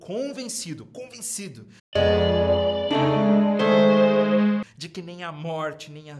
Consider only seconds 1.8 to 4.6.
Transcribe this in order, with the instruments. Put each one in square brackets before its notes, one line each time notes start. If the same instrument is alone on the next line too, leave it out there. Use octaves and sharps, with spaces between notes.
[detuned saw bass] F2 [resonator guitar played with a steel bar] G#3 B3 [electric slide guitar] D5
[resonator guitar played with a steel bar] C#3 A3 D4 [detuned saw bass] D#4
[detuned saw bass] G#3
[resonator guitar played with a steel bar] D#3 A3 G#4 [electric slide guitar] C5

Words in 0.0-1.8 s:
convencido, convencido,